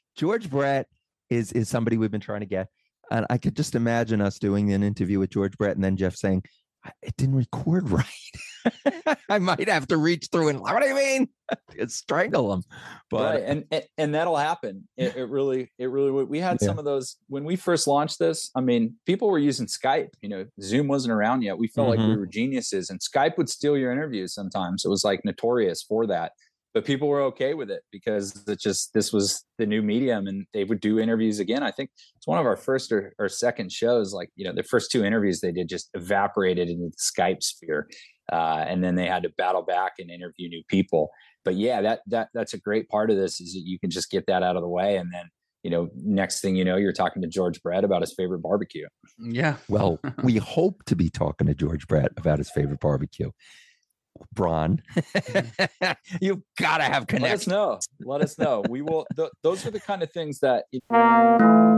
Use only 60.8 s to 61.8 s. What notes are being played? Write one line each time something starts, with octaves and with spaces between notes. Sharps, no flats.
B2 A#3
E3 A3 E4 F4